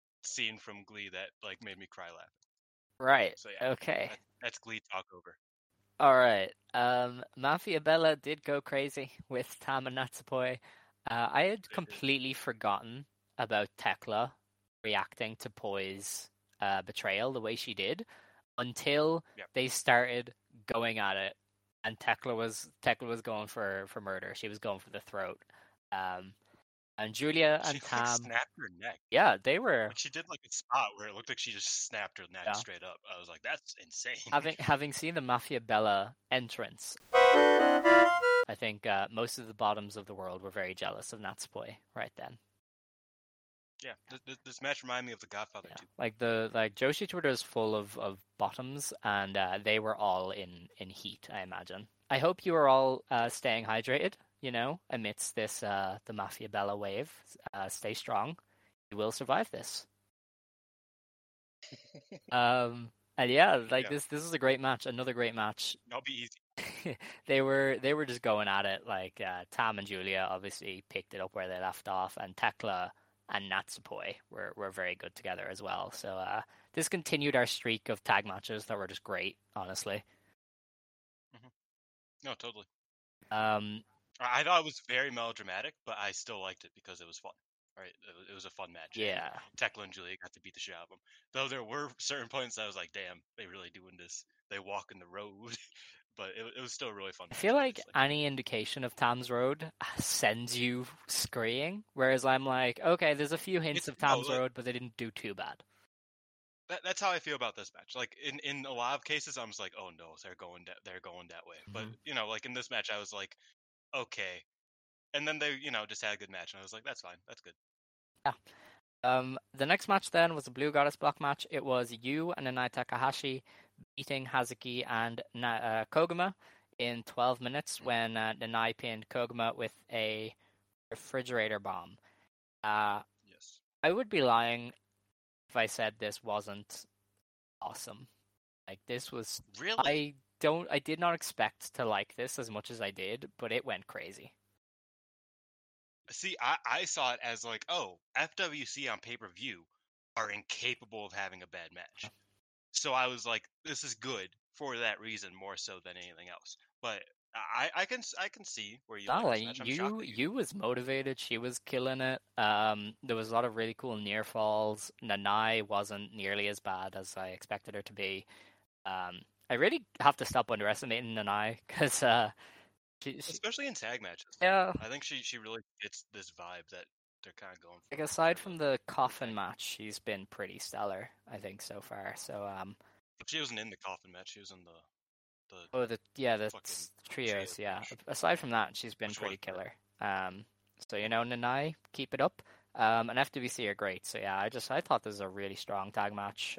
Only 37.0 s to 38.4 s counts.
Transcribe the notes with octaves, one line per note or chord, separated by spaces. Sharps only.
B4 C5 E5 F#5 C#6 D#6
D4 F#4 A4 B4 G6
C4 D4 E4 D#5 F#5
E4 F4 D5 F5 B5
F5 C6
B4 F6